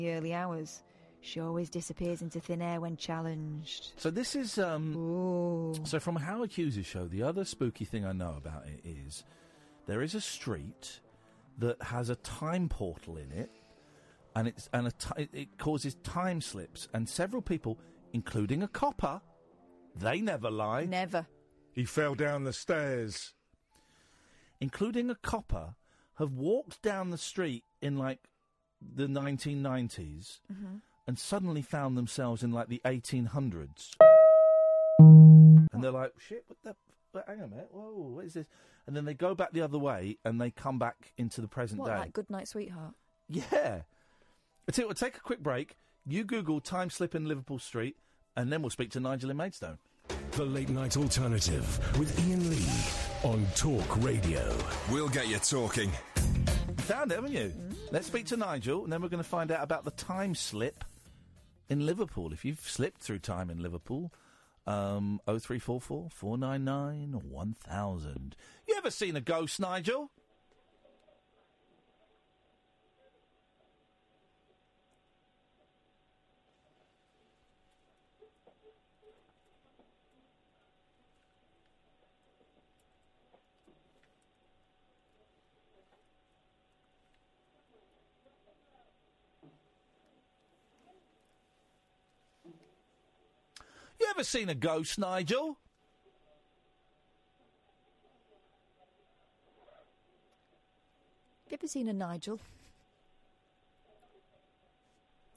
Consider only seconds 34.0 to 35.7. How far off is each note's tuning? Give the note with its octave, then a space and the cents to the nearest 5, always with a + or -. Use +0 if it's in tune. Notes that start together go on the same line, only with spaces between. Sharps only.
D#5 +40
D#3 +20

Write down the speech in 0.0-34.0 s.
the early hours. She always disappears into thin air when challenged. So this is um. So from Howard Hughes' show, the other spooky thing I know about it is there is a street that has a time portal in it, and it's and a it- it causes time slips, and several people, including a copper, they never lie. Never. He fell down the stairs. Including a copper, have walked down the street in like the 1990s Mhm. And suddenly found themselves in like the 1800s.